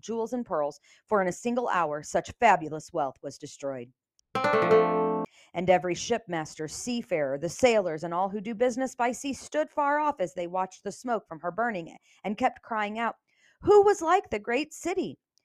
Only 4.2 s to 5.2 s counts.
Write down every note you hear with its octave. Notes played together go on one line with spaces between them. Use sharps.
C4
D4
A3
F3
A3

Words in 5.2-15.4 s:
And every shipmaster, seafarer, the sailors, and all who do business by sea stood far off as they watched the smoke from her burning and kept crying out, Who was like the great city?